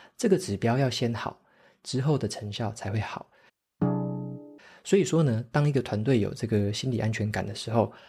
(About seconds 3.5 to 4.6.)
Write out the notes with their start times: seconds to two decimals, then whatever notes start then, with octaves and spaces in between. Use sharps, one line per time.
3.81 C3 F#3 D4 E4 G#4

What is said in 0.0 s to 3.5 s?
这个指标要先好，之后的成效才会好。